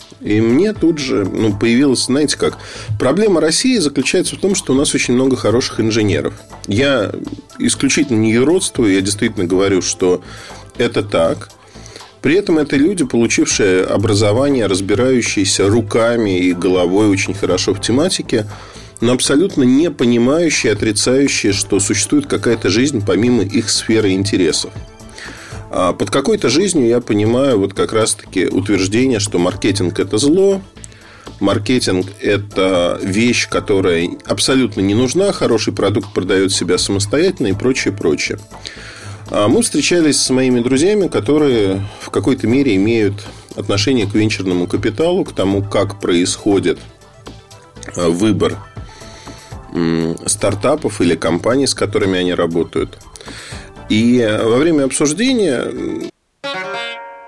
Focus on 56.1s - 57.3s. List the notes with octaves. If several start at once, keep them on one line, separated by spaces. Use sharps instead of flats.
C#4
F#3
G3
A#3